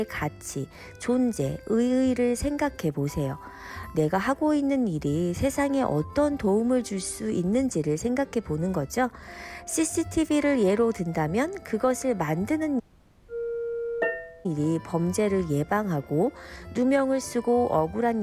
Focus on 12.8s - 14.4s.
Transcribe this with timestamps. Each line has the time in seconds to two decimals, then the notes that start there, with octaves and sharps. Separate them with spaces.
13.30 A#4
14.02 B4 E5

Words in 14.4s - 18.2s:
일이 범죄를 예방하고 누명을 쓰고 억울한